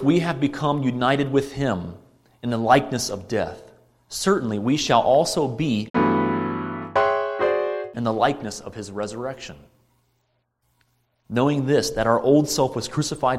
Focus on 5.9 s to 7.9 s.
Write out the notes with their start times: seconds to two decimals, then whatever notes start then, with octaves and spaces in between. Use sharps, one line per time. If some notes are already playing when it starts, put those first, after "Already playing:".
5.94 G2 E3 F#3 A3 B3
6.95 G#4 C#5 E5 G5 C6 F#6
7.39 F#4 G#4 C5 D5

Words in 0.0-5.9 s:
we have become united with him in the likeness of death, certainly we shall also be